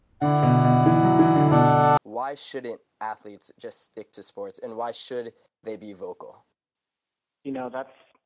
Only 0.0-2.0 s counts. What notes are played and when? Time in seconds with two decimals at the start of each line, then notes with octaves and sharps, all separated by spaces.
0.21 D3 E4 D5 F#5
0.43 B2
0.64 B2
0.86 E3
1.03 F#3
1.19 E3
1.36 D3
1.51 B2 D4 A4 D5 F#5